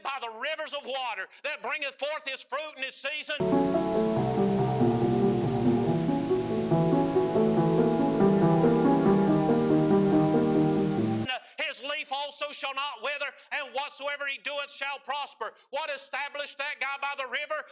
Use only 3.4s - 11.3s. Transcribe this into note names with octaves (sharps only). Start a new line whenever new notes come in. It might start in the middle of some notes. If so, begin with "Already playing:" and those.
Already playing: F#3 A3 E4
C#4
E4
A3
C2
G3
C2
A#2
C2
G3
C2
A#2
E3
C#4
F#4
A3
E3
C#4
F#4
A3
E3
A#3
C#4
G3
E3
A#3
C#4
G3
D#3
A#3
D#3
G3
D#3
A#3
D#3
G3
A2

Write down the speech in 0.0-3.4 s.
by the rivers of water that bringeth forth his fruit in his season.